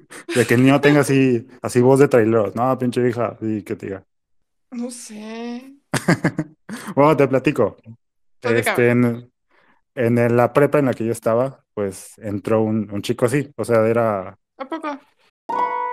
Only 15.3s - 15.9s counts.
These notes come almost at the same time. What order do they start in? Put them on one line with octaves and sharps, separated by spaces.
A#5 B4 C#6 B5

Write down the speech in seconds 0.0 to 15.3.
de que el niño tenga así, así voz de trailer, no, pinche vieja, así que te diga. no sé. Bueno, te platico. Este, en, la prepa en la que yo estaba, pues entró un, un chico así, o sea, era, ¿A poco?